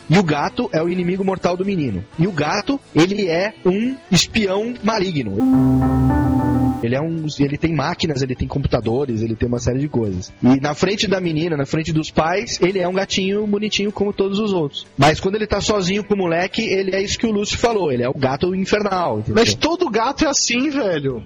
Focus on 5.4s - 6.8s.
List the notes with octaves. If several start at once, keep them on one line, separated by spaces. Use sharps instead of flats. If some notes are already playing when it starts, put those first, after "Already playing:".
Already playing: C4
D2 C3
D2 C3 C4
E2 B2 D4
C4
E2 B2 D4
C4